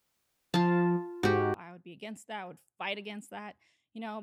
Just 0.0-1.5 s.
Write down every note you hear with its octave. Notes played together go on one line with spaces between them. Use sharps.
F3 F4 A5
G#2 F#4 G4